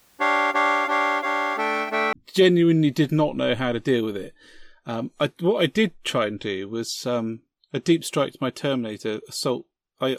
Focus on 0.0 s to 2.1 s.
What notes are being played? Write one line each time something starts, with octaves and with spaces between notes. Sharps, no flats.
D4 G4 C#5 F5
D4 G4 C#5 F5
D4 G4 C#5 F5
D4 G4 C#5 F5
A3 D4 A4 E5 G5
A3 D4 A4 E5 G5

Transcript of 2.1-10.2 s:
genuinely did not know how to deal with it. Um, I, what I did try and do was um, a deep strike to my Terminator assault. I,